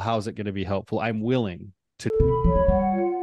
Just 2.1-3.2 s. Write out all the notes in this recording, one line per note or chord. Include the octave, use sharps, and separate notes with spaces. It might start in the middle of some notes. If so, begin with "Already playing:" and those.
Already playing: A4
C3 B5
F3 C#5
G#3
G3 F#5
F4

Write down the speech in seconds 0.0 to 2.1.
How's it going to be helpful? I'm willing to